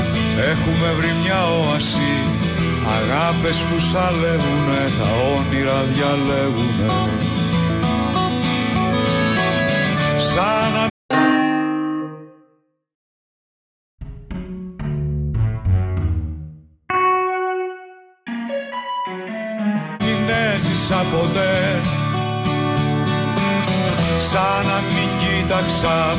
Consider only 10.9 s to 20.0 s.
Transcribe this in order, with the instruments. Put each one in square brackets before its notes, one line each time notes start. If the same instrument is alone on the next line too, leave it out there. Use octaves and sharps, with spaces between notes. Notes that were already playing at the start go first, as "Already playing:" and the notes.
[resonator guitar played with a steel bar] D#3 C4
[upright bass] C#3
F#3
D2
A2
F#2
D#2
[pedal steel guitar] F#4
[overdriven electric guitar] A#3
C#5
B5
F#3
A3
G#3
D#3